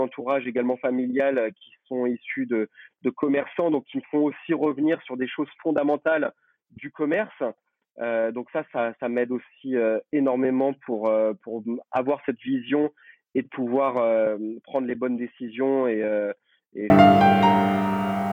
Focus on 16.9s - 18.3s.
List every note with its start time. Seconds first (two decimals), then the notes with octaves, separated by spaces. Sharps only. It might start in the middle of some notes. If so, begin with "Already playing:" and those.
Already playing: A1 G2 D3 E5
16.99 F5
17.21 G5
17.42 A#5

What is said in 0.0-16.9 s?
entourage également familial euh, qui sont issus de, de, commerçants, donc qui me font aussi revenir sur des choses fondamentales du commerce. Euh, donc ça, ça, ça m'aide aussi euh, énormément pour pour avoir cette vision et de pouvoir prendre les bonnes décisions et, et